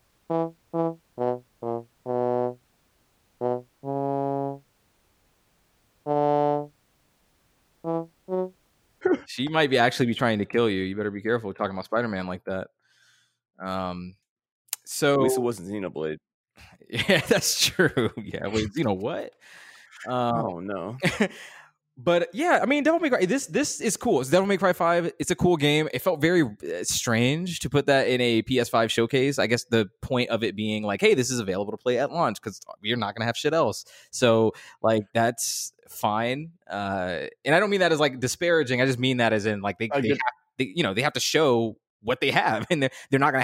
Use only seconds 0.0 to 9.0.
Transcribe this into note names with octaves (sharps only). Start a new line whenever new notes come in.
E3
E3
B2
A#2
B2
B2
C#3
D3
E3
F#3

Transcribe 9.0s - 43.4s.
she might be actually be trying to kill you. You better be careful talking about Spider Man like that. Um, so At least it wasn't Xenoblade. yeah, that's true. Yeah, wait, you know what? Um, oh no. But yeah, I mean, Devil May Cry. This this is cool. It's Devil May Cry Five. It's a cool game. It felt very uh, strange to put that in a PS5 showcase. I guess the point of it being like, hey, this is available to play at launch because we're not gonna have shit else. So like, that's fine. Uh, and I don't mean that as like disparaging. I just mean that as in like they, they, have, they you know they have to show what they have and they're, they're not gonna